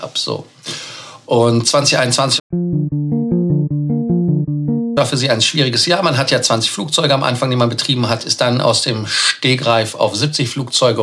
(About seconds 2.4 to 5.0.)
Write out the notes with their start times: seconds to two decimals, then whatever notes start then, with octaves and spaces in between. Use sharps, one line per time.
2.53 F3
2.73 D3
2.92 D3
3.12 A#3
3.31 F3
3.50 D3
3.70 D3
3.90 A#3
4.09 F3
4.28 D3
4.47 D3
4.68 A#3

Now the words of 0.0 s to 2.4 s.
ab so. Und 2021